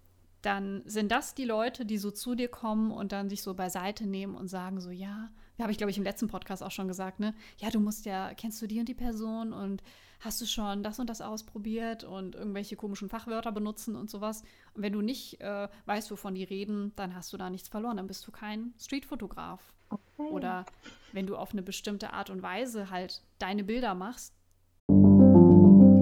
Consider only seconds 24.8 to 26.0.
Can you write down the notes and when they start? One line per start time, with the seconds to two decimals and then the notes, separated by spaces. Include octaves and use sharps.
24.89 G1
25.04 G2
25.19 C4
25.34 F3
25.49 G1
25.64 G2
25.80 C4